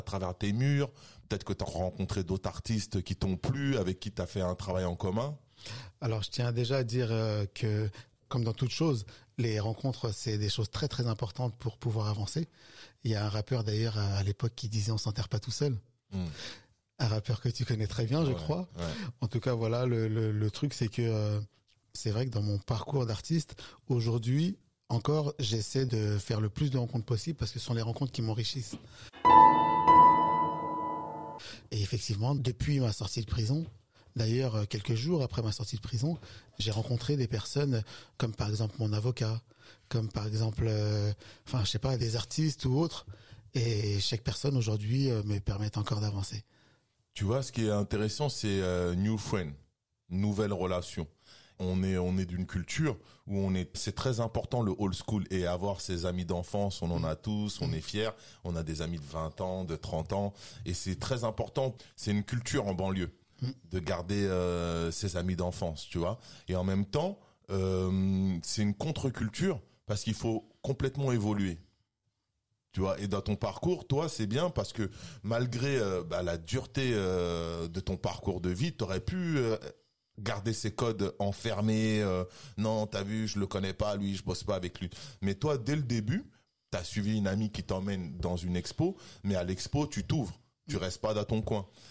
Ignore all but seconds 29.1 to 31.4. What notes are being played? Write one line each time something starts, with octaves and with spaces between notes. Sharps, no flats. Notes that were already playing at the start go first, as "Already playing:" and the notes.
B5
A5
B5